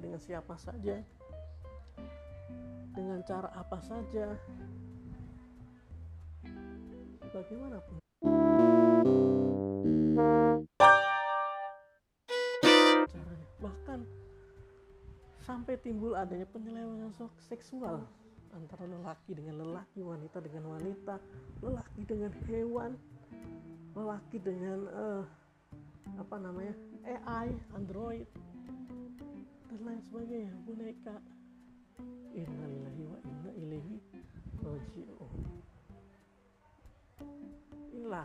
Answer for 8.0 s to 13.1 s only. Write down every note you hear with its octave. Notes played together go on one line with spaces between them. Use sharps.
D2 E4
A#2
G2 C3
D#2
A#3
D5 G5 A#5 D6 G6
B4
D#4 F4 B4 C5 D5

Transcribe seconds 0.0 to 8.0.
dengan siapa saja dengan cara apa saja bagaimanapun